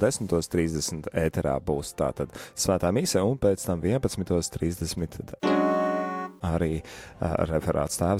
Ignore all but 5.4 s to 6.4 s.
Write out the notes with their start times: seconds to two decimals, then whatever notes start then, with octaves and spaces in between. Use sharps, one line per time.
5.43 F#3 G#3 C#4 D4 F#4 G#4 D#5